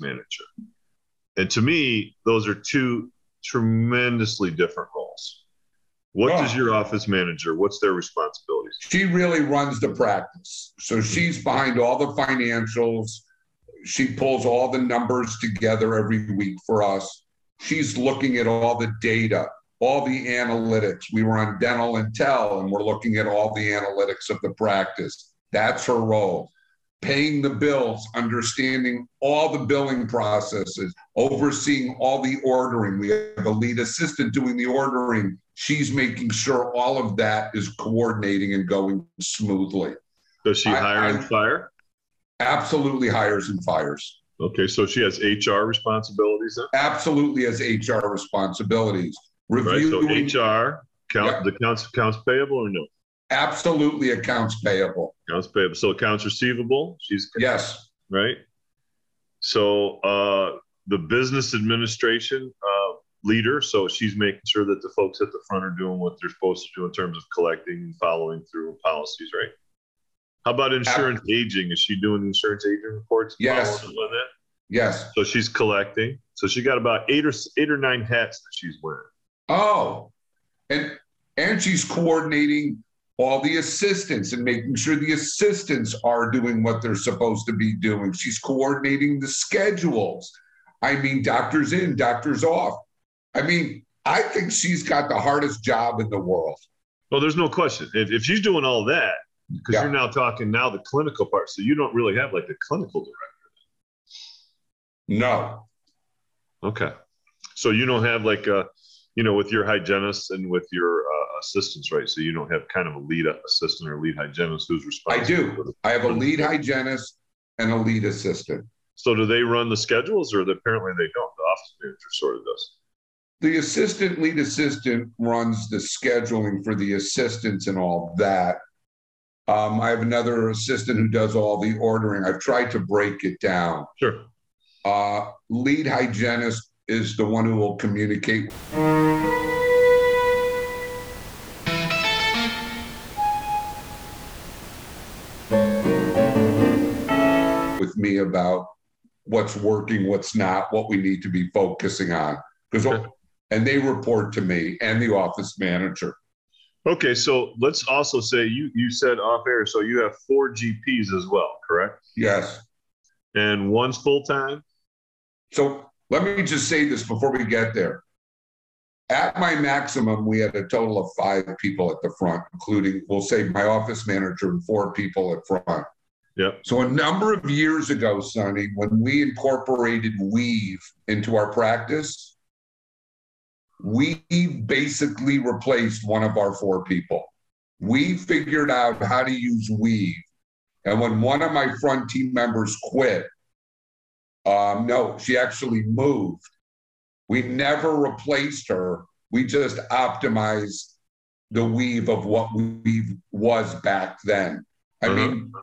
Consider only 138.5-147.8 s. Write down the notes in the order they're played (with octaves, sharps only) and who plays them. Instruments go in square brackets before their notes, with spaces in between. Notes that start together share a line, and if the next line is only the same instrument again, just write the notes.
[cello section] D#3
B4
[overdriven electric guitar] E3
E5
A4
A4
A#3
[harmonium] G#5
[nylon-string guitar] G#3 C5 C#5 A5
C3 F#3 D#4 A#4
C3 A3 C#5 E5 G5
G#2 B2 A3 D4
D2 F3 G#3 A#3 C4 D4
[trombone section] C#3 E3 [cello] C#4 [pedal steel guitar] A4 [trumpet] E5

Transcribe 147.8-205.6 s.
with me about what's working, what's not, what we need to be focusing on. Because and they report to me and the office manager. Okay, so let's also say you you said off air, so you have four GPs as well, correct? Yes. And one's full time. So let me just say this before we get there. At my maximum, we had a total of five people at the front, including, we'll say, my office manager and four people at front. Yep. So a number of years ago, Sonny, when we incorporated Weave into our practice, we basically replaced one of our four people. We figured out how to use Weave. And when one of my front team members quit, um, no, she actually moved we never replaced her. We just optimized the weave of what weave was back then. I uh-huh. mean,